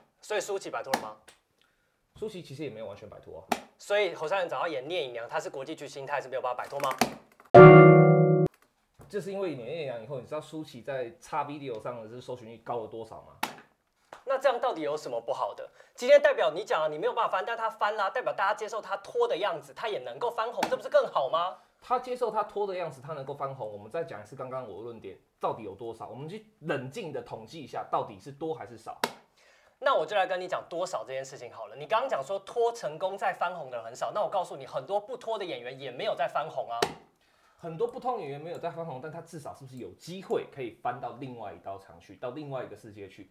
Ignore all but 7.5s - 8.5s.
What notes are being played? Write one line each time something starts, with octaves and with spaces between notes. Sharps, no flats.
D#3 E3 F#3 F#4 D5 F5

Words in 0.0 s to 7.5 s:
所以舒淇摆脱了吗？舒淇其实也没有完全摆脱。所以侯孝贤找到演聂隐娘，她是国际巨星，她还是没有办法摆脱吗？